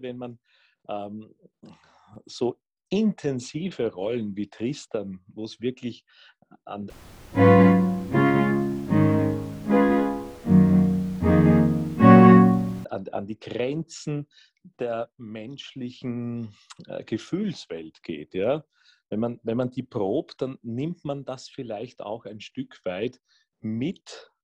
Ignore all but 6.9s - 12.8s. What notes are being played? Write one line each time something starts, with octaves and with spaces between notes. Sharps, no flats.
G#2 F#3 C#4 F4 B4
C#3 G#3 C#4 F4
G#2 D#3 G#3 C#4
G#3 C#4 F4 G#4 B4
F#2 D#3 F#3 A#3
F2 D#3 A#3 D#4 G#4
A#2 F#3 C#4 F#4 C#5